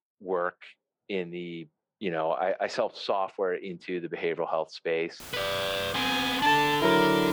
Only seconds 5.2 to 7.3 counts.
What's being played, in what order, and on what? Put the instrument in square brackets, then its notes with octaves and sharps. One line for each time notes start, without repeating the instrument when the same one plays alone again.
[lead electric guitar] B4 D5
[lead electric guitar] B3 C4 [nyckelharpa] G#5
[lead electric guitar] D4 A4 [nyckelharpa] A5
[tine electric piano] F#3 E4 [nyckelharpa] A#4